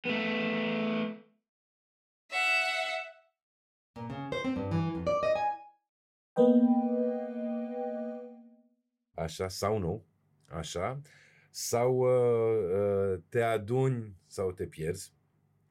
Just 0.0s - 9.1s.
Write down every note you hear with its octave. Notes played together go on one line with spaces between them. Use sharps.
A3 B3
E5 F#5
A#2
C#3
C5
C4
G2
E3
F2
D5
D#5
G#5
A#3 B3 B4 D#5 G5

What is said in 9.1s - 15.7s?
Așa, sau nu. Așa. Sau uh, uh, te aduni sau te pierzi.